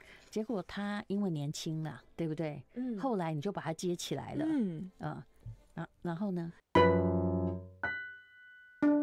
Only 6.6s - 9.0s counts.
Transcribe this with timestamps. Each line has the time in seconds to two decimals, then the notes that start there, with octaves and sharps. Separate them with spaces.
6.75 F#2 F3 B4 B5
7.83 F#6 B6
8.83 D4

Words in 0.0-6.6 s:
嗯、结果他因为年轻了，对不对？嗯。后来你就把他接起来了。嗯。啊、呃。啊，然后呢？